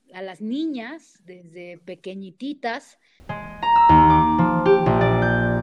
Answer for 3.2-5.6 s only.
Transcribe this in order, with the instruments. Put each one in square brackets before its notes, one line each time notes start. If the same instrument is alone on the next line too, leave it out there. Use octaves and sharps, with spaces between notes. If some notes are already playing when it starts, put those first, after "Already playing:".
[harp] G#3
A#5
E6
D#2
D6
F3
G4
A#1
D5
G6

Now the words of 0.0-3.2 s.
a las niñas desde pequeñititas